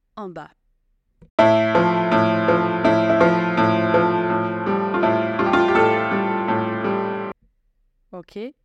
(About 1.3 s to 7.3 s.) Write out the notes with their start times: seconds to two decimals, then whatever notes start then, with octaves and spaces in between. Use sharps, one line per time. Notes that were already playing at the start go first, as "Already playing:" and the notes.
1.39 A2 E4
1.75 F3
2.12 A2
2.48 F3
2.84 A2 E4
3.09 E4
3.20 F3 F4
3.57 A2
3.94 F3
4.30 A2
4.66 G3
4.94 F4
5.03 A2 E4
5.39 G3 F4
5.46 G4
5.53 F4
5.68 G4
5.75 A2 A4
6.11 G3
6.48 A2
6.84 G3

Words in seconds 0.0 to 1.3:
en bas.